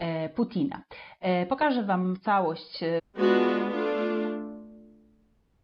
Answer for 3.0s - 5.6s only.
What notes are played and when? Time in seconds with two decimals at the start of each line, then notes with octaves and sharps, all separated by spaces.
3.18 G#3 B3 D4 F4 F#4
3.73 A3 D4 F4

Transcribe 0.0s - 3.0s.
Putina. Pokażę Wam całość